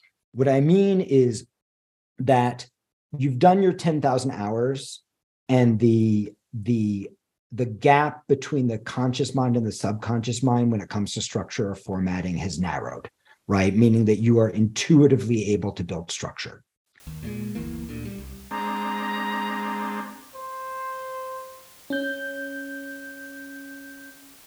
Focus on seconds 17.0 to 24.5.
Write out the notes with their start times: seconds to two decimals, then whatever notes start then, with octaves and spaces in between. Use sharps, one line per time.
17.07 D#2
17.23 A#2 F#3 G#3
17.55 F#1 D2 E3 A#3
17.89 D2 A#2 D3
18.05 G3
18.18 C2
18.51 G#3 C4 D4 A#5
20.35 C5
21.90 C#4 G6